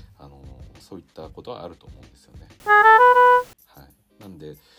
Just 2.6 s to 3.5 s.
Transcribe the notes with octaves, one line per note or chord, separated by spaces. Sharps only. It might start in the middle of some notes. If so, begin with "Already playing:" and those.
G#4
A4
B4
B4